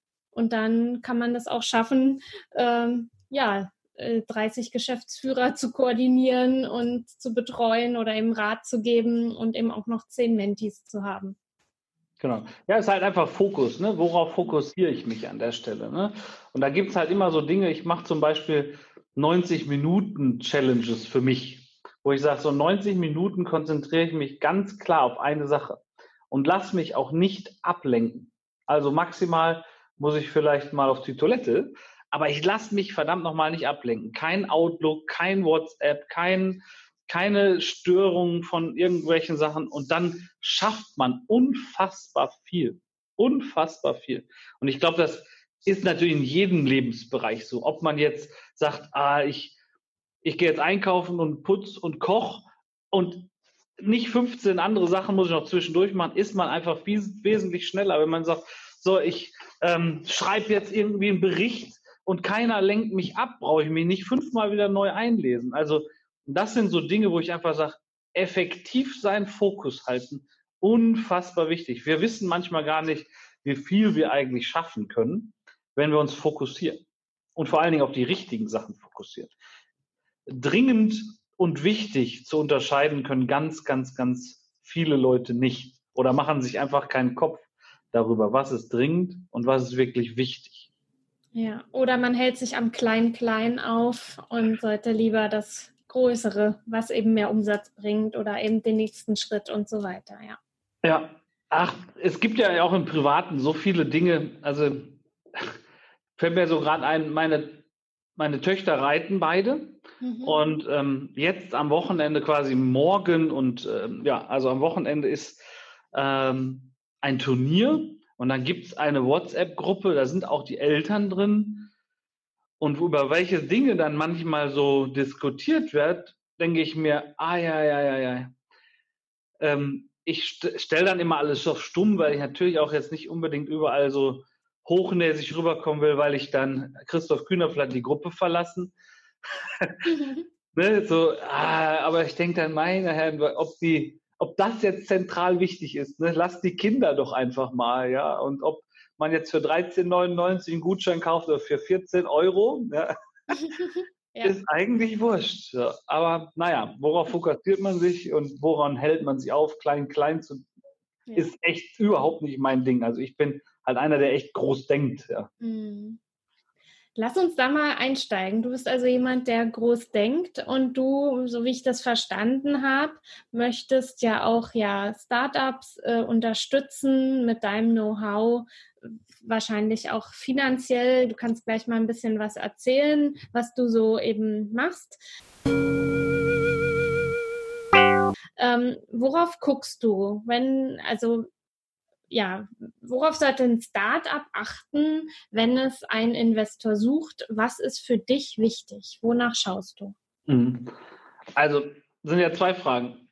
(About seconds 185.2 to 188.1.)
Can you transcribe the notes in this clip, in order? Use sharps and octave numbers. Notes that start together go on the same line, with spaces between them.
F1 C#3 C#4 A#4
G2 G4 C5 F#5